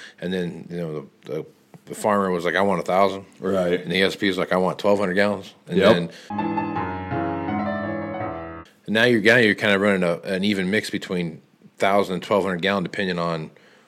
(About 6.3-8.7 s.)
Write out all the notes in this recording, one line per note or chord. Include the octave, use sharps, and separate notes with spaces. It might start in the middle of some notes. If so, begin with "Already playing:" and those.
Already playing: G#2 G#5
E3 A5
A5
F#2 G#5
C#3 E3
G#2 F#5
E5
D5
E3 C#5
C#5
F#5
E2 E5